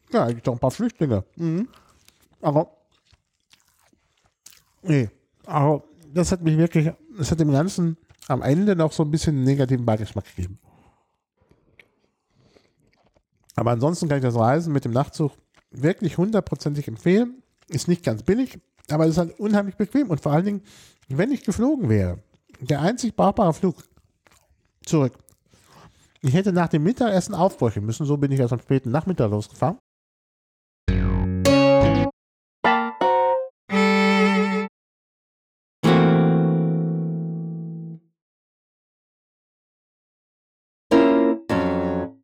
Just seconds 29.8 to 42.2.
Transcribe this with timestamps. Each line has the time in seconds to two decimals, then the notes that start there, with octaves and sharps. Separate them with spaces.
30.88 G#1 F#2
31.45 C#3 C#4 C#5
31.81 G#1 G#2 E3
31.95 B3
32.64 A#3 G5 A5 B5
33.01 F#4 C5 A#5
33.71 G3 A4
35.84 E3 A3 A#3 C4 F#4
40.91 A#3 C4 C#4 E4 F4 A#4
41.49 F2 F#3 C#4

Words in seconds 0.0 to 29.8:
Ja, gibt doch ein paar Flüchtlinge. Aber, nee, aber das hat mich wirklich, das hat dem Ganzen am Ende noch so ein bisschen einen negativen Beigeschmack gegeben. Aber ansonsten kann ich das Reisen mit dem Nachtzug wirklich hundertprozentig empfehlen. Ist nicht ganz billig, aber es ist halt unheimlich bequem und vor allen Dingen, wenn ich geflogen wäre, der einzig brauchbare Flug zurück. Ich hätte nach dem Mittagessen aufbrechen müssen, so bin ich erst am späten Nachmittag losgefahren.